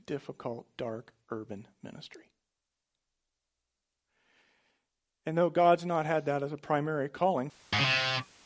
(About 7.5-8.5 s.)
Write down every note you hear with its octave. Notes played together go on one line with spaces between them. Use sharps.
G#2
C#3
C3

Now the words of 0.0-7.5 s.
difficult, dark, urban ministry. And though God's not had that as a primary calling